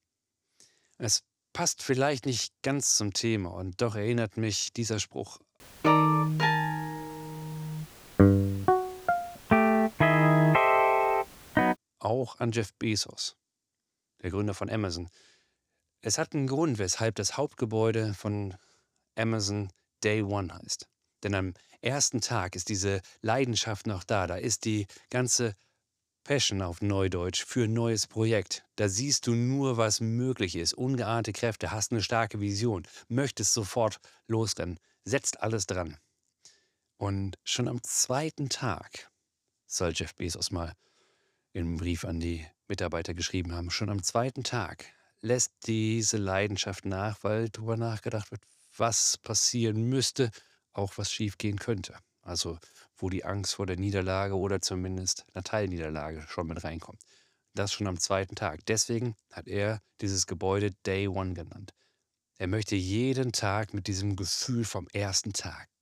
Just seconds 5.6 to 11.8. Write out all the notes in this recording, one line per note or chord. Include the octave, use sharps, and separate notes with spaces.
D#3 A4 D5 A#5
A#4 G#5 A5
G2
F#4
F5
A3 G4
D#3 E4 G#4 D#5 E5
G4 A4 C5 D#5 E5
F#3 B3 D#4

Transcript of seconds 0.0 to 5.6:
Es passt vielleicht nicht ganz zum Thema und doch erinnert mich dieser Spruch